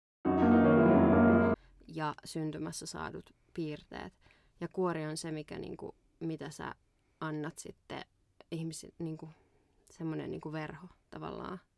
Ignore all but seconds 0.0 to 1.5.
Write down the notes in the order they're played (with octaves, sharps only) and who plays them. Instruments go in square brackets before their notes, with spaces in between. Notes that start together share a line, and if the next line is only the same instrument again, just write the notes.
[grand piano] F#2 [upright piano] D#4 F#4
[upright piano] D#4 F#4
[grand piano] A#3
[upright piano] B3 D#4
[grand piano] D#3 [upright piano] A#3 C#4
[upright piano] G#3 [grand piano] E4
[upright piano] F#3
[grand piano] F#2 [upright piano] G#3
[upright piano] G#3
[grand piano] A#3
[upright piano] G#3
A#3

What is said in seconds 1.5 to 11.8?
ja syntymässä saadut piirteet. Ja kuori on se, mikä, niin kuin, mitä sä annat sitten ihmisille, niin kuin, semmoinen niin kuin verho tavallaan